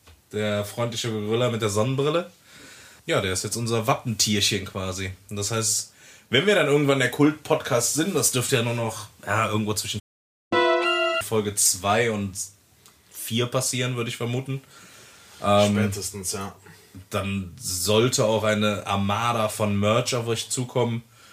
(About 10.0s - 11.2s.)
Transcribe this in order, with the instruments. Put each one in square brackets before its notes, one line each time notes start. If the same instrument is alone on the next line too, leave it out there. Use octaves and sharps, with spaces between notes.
[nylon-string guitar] F4 [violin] B4 [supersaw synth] E5
[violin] F6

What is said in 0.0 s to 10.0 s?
Der freundliche Gorilla mit der Sonnenbrille. Ja, der ist jetzt unser Wappentierchen quasi. Und das heißt, wenn wir dann irgendwann der Kult-Podcast sind, das dürfte ja nur noch ja, irgendwo zwischen